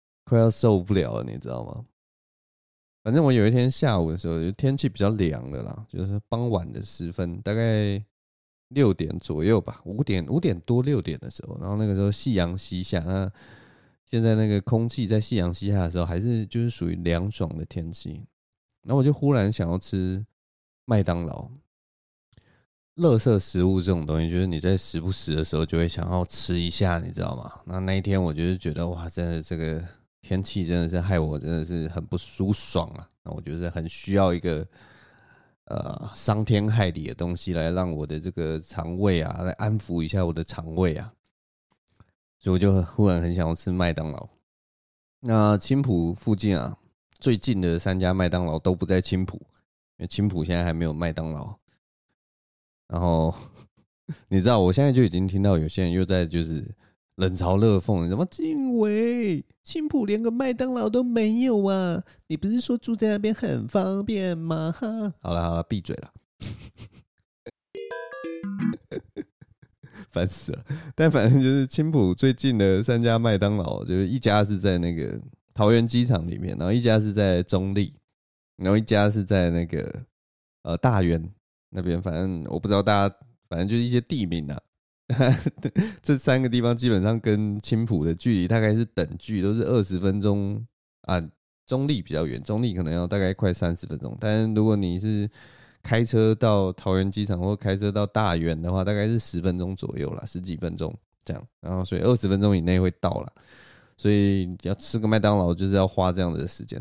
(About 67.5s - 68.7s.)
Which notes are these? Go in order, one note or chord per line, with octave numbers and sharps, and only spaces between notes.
G4 A#4
A#4 B4 E5 B5 G6 G#6
C5 D6 G#6
E4 B4
G3
D#3 G3 G#3 A#3 D#4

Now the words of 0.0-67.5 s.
快要受不了了，你知道吗？反正我有一天下午的时候，就天气比较凉了啦，就是傍晚的时分，大概六点左右吧，五点五点多六点的时候，然后那个时候夕阳西下，那现在那个空气在夕阳西下的时候，还是就是属于凉爽的天气，然后我就忽然想要吃麦当劳。垃圾食物这种东西，就是你在时不时的时候就会想要吃一下，你知道吗？那那一天我就是觉得哇，真的这个天气真的是害我真的是很不舒爽啊！那我觉得很需要一个呃伤天害理的东西来让我的这个肠胃啊来安抚一下我的肠胃啊，所以我就忽然很想要吃麦当劳。那青浦附近啊，最近的三家麦当劳都不在青浦，因为青浦现在还没有麦当劳。然后你知道，我现在就已经听到有些人又在就是冷嘲热讽，什么晋玮、青埔连个麦当劳都没有啊？你不是说住在那边很方便吗？哈，好了好了，闭嘴了，